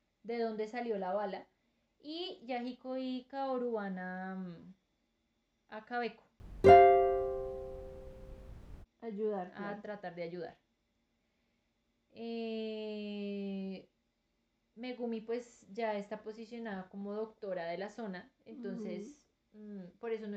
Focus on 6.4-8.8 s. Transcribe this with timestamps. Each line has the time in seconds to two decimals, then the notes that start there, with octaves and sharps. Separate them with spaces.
6.64 G4 C5 F5